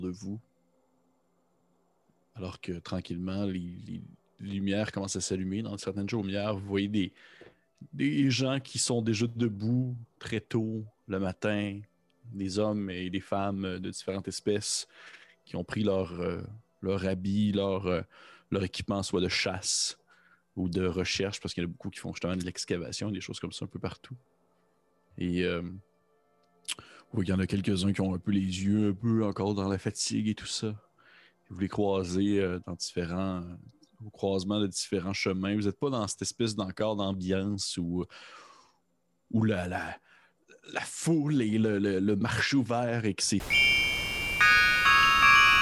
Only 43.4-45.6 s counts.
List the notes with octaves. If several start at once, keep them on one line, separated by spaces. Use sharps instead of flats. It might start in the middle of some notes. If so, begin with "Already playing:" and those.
C#7 D7 F7 G7
D#6 F#6 G#6 A#6 C#7 D#7
C#6 D#6 E6 G#6 C#7 F7
E6 F7
C#6 D6 G#6 D7
D#7 F#7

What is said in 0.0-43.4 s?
de vous. Alors que tranquillement, les, lumières commencent à s'allumer. Dans certaines chaumières, vous voyez des, des gens qui sont déjà debout très tôt le matin, des hommes et des femmes de différentes espèces qui ont pris leur, euh, habit, leur, euh, leur équipement, soit de chasse ou de recherche, parce qu'il y en a beaucoup qui font justement de l'excavation, des choses comme ça un peu partout. Et euh, il y en a quelques-uns qui ont un peu les yeux un peu encore dans la fatigue et tout ça. Vous les croisez euh, dans différents au croisement de différents chemins. Vous n'êtes pas dans cette espèce d'encore d'ambiance où, la, foule et le, marché ouvert et que c'est